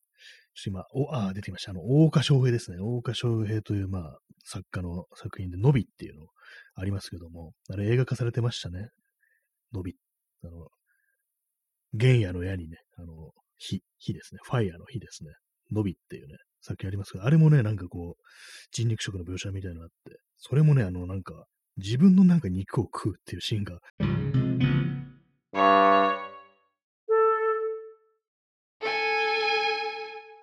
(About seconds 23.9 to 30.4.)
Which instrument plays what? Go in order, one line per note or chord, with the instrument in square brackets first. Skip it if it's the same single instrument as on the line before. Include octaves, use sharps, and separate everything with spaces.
[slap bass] C#2 G#2 F3 G3
C#3
C3 F3 G#3
A1 C#3 F3 B3
[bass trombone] G2 [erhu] C#5
[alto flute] A4
[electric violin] A4 G#5